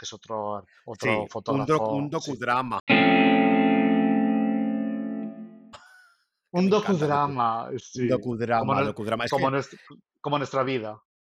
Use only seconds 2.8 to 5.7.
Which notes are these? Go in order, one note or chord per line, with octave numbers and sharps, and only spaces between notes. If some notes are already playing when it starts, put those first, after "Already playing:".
F3 A3 C4 C#4